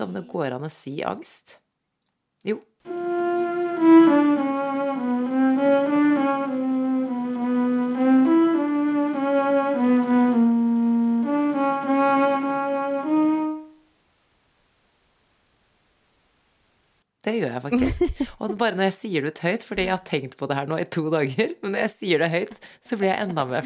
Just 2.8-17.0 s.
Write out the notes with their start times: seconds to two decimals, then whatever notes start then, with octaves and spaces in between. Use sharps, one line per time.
2.90 F4
3.80 E4
4.10 D4
4.40 C#4
4.99 B3
5.29 C4
5.59 C#4
5.89 D4
6.19 C#4
6.49 C4
7.09 B3
7.39 B3
7.98 C4
8.28 E4
8.58 D4
9.18 C#4
9.77 B3
10.07 B3
10.37 A#3
11.26 D4
11.56 C#4
11.86 C#4
12.46 C#4
13.06 D#4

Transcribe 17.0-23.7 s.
det gjør jeg faktisk. Og bare når jeg sier det ut høyt, fordi jeg har tenkt på det her nå i to dager, men når jeg sier det høyt, så blir jeg enda mer